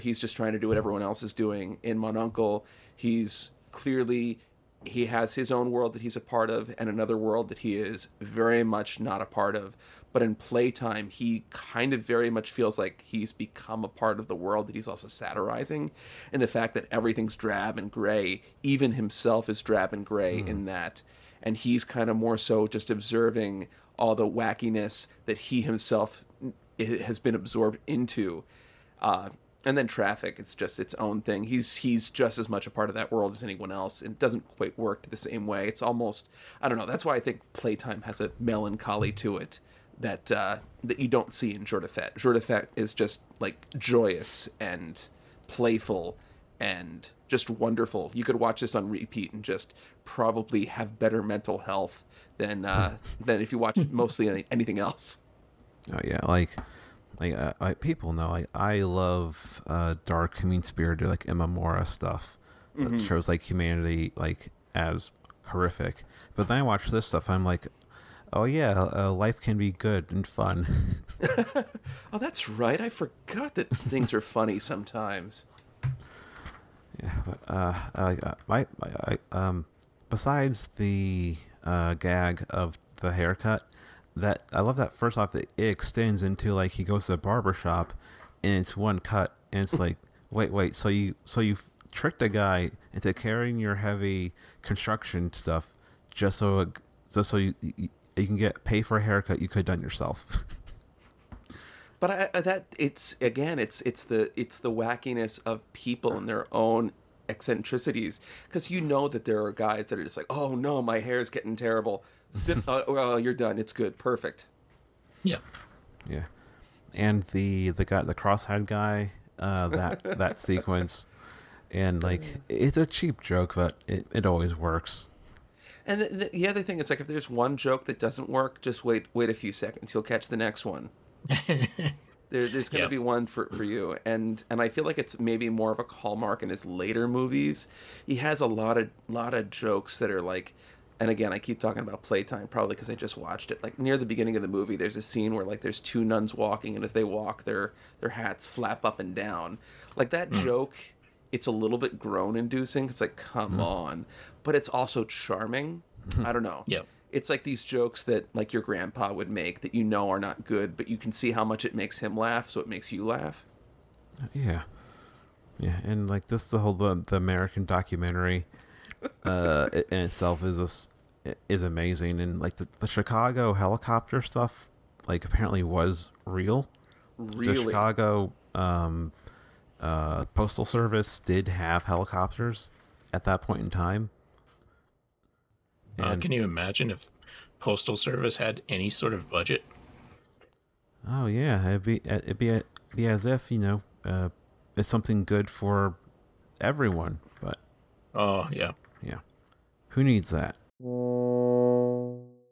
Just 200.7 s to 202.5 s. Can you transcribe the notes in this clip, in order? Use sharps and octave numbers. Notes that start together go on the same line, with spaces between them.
B2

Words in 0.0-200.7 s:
He's just trying to do what everyone else is doing. In Mon Oncle, he's clearly he has his own world that he's a part of and another world that he is very much not a part of. But in playtime, he kind of very much feels like he's become a part of the world that he's also satirizing. And the fact that everything's drab and gray, even himself is drab and gray mm. in that. And he's kind of more so just observing all the wackiness that he himself it has been absorbed into. Uh, and then traffic, it's just its own thing. He's he's just as much a part of that world as anyone else. It doesn't quite work the same way. It's almost I don't know. That's why I think playtime has a melancholy to it that uh, that you don't see in Jour de Fête. Jour de Fête is just like joyous and playful and just wonderful. You could watch this on repeat and just probably have better mental health than uh, than if you watch mostly anything else. Oh yeah, like like uh, like people know like I love uh, dark, mean spirited like Imamura stuff that shows like humanity like as horrific. But then I watch this stuff, I'm like, oh yeah, uh, life can be good and fun. Oh, that's right. I forgot that things are funny sometimes. Yeah, but uh, I, uh, my, my I, um, besides the uh, gag of the haircut, that I love that first off that it extends into like he goes to a barber shop, and it's one cut, and it's like, wait, wait, so you so you tricked a guy into carrying your heavy construction stuff just so it, just so you, you you can get pay for a haircut you could have done yourself. But I, I- that it's again, it's it's the it's the wackiness of people and their own eccentricities because you know that there are guys that are just like, oh no, my hair is getting terrible. Snip, uh, well, you're done. It's good, perfect. Yeah. Yeah, and the the guy, the cross-eyed guy, uh, that that sequence, and like it's a cheap joke, but it, it always works. And the, the, the other thing is like if there's one joke that doesn't work, just wait wait a few seconds. You'll catch the next one. there, there's going to Yeah. be one for, for you, and and I feel like it's maybe more of a hallmark in his later movies. He has a lot of lot of jokes that are like, and again, I keep talking about playtime probably because I just watched it. Like near the beginning of the movie, there's a scene where like there's two nuns walking, and as they walk, their their hats flap up and down. Like that hmm. joke, it's a little bit groan inducing. It's like come hmm. on, but it's also charming. Hmm. I don't know Yeah. it's like these jokes that like your grandpa would make that you know are not good, but you can see how much it makes him laugh, so it makes you laugh. Yeah, yeah, and like this, the whole the, the American documentary, uh, in itself is this is amazing, and like the, the Chicago helicopter stuff, like apparently was real. The Really, Chicago um, uh, postal service did have helicopters at that point in time. Uh, can you imagine if Postal Service had any sort of budget? Oh yeah, it'd be it'd be be as if you know uh, it's something good for everyone, but Oh, yeah. Yeah, who needs that?